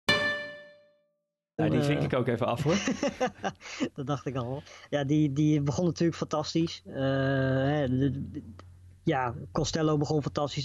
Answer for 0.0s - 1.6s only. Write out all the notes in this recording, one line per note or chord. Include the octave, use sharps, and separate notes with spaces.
D5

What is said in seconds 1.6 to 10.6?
Nou, die vink ik ook even af hoor. dat dacht ik al. Ja, die, die begon natuurlijk fantastisch. De, de, ja, Costello begon fantastisch.